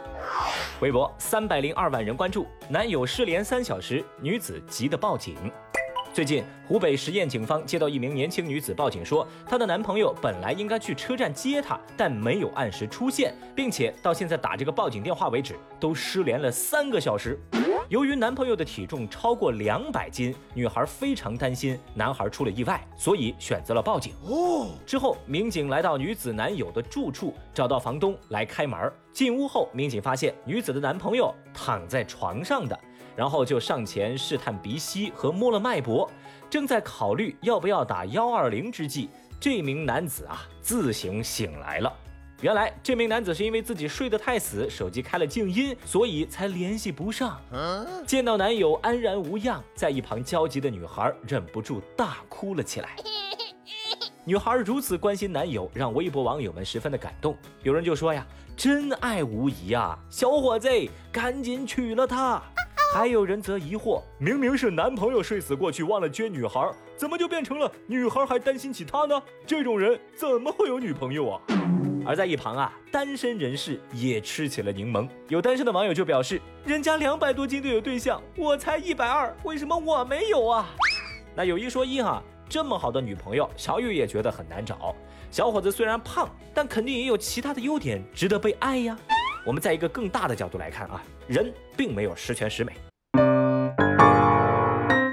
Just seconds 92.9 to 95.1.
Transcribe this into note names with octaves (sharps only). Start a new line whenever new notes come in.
C3 D5
G1 G#6
G1 A#2 G#4 C#6 D6 A6
C4 A#6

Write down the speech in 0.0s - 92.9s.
微博三百零二万人关注，男友失联三小时，女子急得报警。最近，湖北十堰警方接到一名年轻女子报警，说她的男朋友本来应该去车站接她，但没有按时出现，并且到现在打这个报警电话为止，都失联了三个小时。由于男朋友的体重超过两百斤，女孩非常担心男孩出了意外，所以选择了报警。哦，之后民警来到女子男友的住处，找到房东来开门。进屋后，民警发现女子的男朋友躺在床上的。然后就上前试探鼻息和摸了脉搏，正在考虑要不要打幺二零之际，这名男子啊自行醒来了。原来这名男子是因为自己睡得太死，手机开了静音，所以才联系不上。见到男友安然无恙，在一旁焦急的女孩忍不住大哭了起来。女孩如此关心男友，让微博网友们十分的感动。有人就说呀：“真爱无疑啊，小伙子，赶紧娶了她。”还有人则疑惑，明明是男朋友睡死过去忘了接女孩，怎么就变成了女孩还担心起他呢？这种人怎么会有女朋友啊？而在一旁啊，单身人士也吃起了柠檬。有单身的网友就表示，人家两百多斤都有对象，我才一百二，为什么我没有啊？那有一说一哈，这么好的女朋友，小雨也觉得很难找。小伙子虽然胖，但肯定也有其他的优点值得被爱呀。我们在一个更大的角度来看啊，人并没有十全十美，